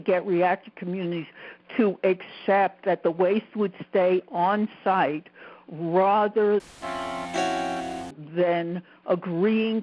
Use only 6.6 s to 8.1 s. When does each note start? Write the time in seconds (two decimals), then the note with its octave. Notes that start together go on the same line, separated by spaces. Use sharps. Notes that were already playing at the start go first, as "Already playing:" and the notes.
6.82 F2 C#4 F4 E5
7.34 C#4 E4 F#4 C#5 G5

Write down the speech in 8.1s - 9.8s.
than agreeing